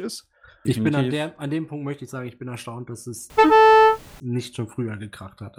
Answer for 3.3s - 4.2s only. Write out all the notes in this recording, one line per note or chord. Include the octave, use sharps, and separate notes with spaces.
A4
D#4
A4